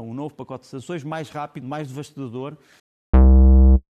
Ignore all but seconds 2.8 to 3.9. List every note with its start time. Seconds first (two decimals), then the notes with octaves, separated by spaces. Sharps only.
3.14 C2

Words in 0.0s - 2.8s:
Um novo pacote de sanções mais rápido, mais devastador.